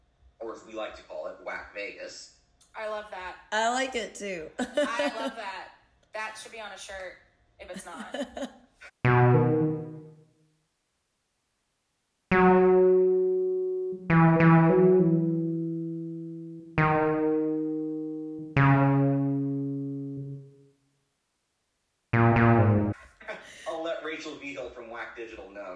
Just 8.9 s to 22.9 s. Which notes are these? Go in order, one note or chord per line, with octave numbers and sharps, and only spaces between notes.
B2
D#3
F#3
E3
E3
F#3
E3
D#3
C#3
A#2
A#2
G#2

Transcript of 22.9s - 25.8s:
I'll let Rachel Vigil from WAC Digital know.